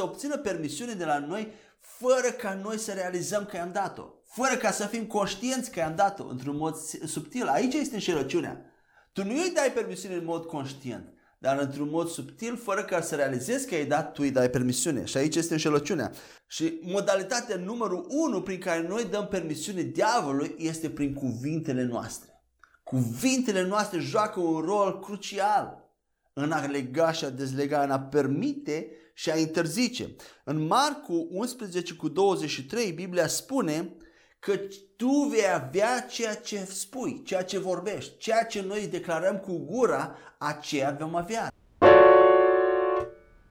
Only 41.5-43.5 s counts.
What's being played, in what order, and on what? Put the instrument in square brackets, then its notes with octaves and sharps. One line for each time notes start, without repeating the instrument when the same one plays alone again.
[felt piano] F4 F#4 A4 C#5 D5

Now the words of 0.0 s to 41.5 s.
obțină permisiune de la noi fără ca noi să realizăm că i-am dat-o. Fără ca să fim conștienți că i-am dat-o într-un mod subtil. Aici este înșelăciunea. Tu nu îi dai permisiune în mod conștient, dar într-un mod subtil, fără ca să realizezi că ai dat, tu îi dai permisiune. Și aici este înșelăciunea. Și modalitatea numărul unu prin care noi dăm permisiune diavolului este prin cuvintele noastre. Cuvintele noastre joacă un rol crucial în a lega și a dezlega, în a permite și a interzice. În Marcu 11 cu 23, Biblia spune că tu vei avea ceea ce spui, ceea ce vorbești, ceea ce noi declarăm cu gura, aceea vom avea.